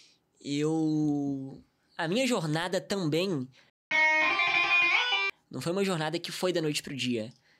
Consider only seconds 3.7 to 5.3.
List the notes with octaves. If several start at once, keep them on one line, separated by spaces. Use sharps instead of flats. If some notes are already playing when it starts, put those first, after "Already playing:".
D#4
F4
G4
F4
G4
F4
G4
F4
F4
B4
G4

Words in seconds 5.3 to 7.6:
não foi uma jornada que foi da noite pro dia.